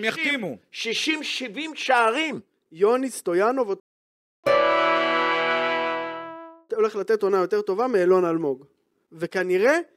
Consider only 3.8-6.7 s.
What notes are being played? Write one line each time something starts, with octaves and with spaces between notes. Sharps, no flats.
B2 E3 E4 C#5 D5